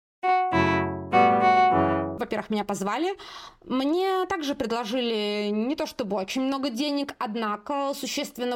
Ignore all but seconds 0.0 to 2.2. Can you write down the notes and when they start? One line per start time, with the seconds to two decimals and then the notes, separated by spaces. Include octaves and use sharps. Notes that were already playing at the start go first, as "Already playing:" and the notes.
0.22 F#4
0.52 F#2 C#3 F#3 A3 E4
1.12 A2 G3 B3 F#4
1.41 F#4
1.70 F#2 C#3 E3